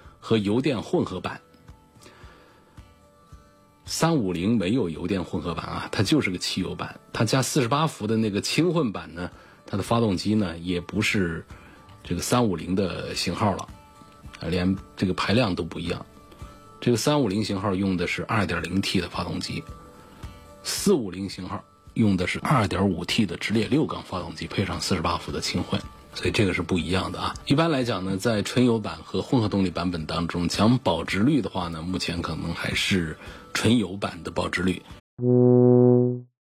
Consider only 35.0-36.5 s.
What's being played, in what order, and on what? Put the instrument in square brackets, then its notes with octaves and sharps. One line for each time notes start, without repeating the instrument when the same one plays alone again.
[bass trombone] B2